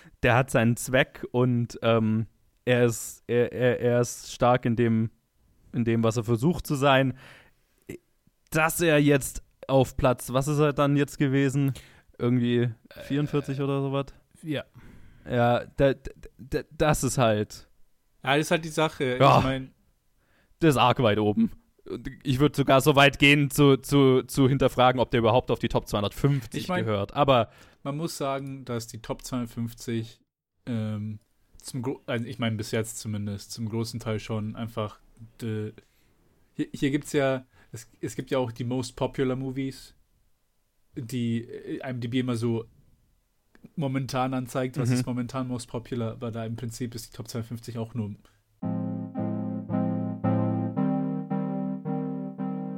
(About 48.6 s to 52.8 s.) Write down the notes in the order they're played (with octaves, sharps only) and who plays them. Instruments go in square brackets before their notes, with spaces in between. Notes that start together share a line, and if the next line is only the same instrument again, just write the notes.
[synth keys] A2 F3 G#3 C4
A2 F3 G#3 C4
A2 F3 G#3 C4
A2 F3 G#3 C4
D#3 G3 C4
D#3 G3 C4
D#3 G3 C4
D#3 G3 C4